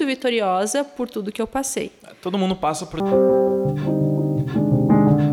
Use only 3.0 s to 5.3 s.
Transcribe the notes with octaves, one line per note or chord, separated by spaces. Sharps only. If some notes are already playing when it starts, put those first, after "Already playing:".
Already playing: G3
C4 G4
G3
C4 G4
D3
G3 C4 D#4
D3
G3 C4 D#4
C3
D#3 G#3 D4
C3
D#3 G#3 D4
D3